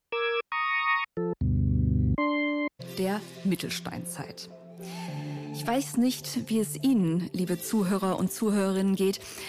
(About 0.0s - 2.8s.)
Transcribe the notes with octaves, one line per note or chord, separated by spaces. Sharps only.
A#4 D6 E6 G#6
A#5 C#6 D#6
F3 A4
D2 G2 B2
D4 C6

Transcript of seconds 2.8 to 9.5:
der Mittelsteinzeit. Ich weiß nicht, wie es Ihnen, liebe Zuhörer und Zuhörerinnen, geht,